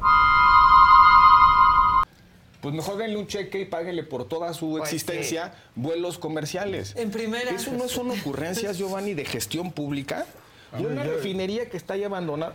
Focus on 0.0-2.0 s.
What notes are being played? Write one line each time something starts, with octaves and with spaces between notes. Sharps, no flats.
B5 C6 D#6 F6